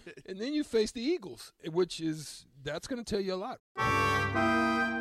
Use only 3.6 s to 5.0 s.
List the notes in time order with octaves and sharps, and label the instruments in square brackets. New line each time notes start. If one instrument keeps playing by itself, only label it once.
[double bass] C#2 G2 [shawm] G4 [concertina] A4 C#6
[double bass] A#3 [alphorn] E4 [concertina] E5 C6 D#6 [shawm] G5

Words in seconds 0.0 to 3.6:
and then you face the Eagles, which is that's going to tell you a lot